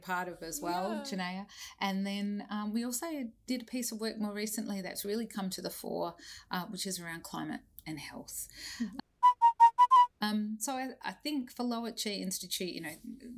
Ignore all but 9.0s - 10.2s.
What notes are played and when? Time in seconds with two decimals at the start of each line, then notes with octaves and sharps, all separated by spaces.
9.23 B5
9.42 A#5
9.60 A#5
9.79 B5
9.91 C6
9.96 B5